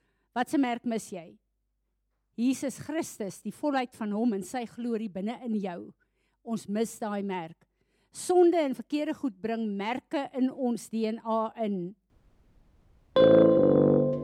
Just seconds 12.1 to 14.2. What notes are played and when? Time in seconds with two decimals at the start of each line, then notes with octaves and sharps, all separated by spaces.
13.16 A1 C5
13.56 G1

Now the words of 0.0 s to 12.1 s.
Wat se merk mis jy? Jesus Christus, die volheid van hom en sy glorie binne in jou. Ons mis daai merk. Sonde en verkeerde goed bring merke in ons DNA in.